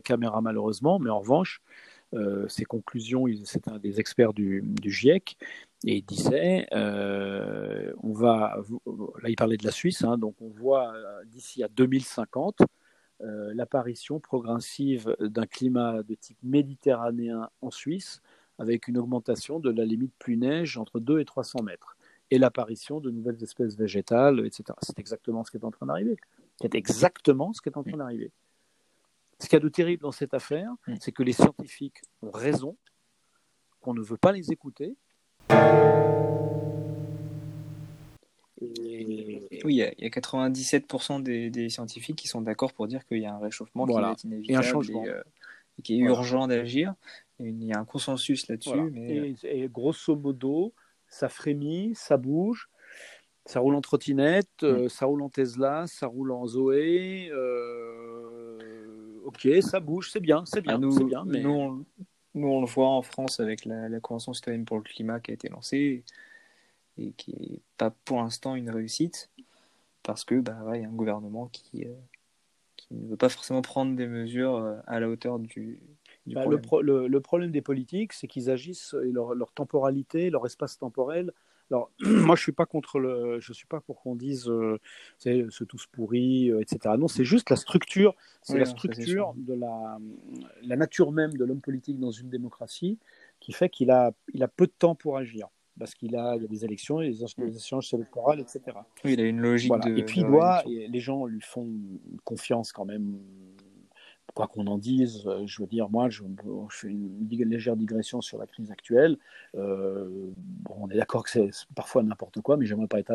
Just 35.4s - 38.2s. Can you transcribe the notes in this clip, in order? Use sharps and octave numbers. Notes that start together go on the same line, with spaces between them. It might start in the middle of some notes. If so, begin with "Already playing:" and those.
A2 D3 D#3 F4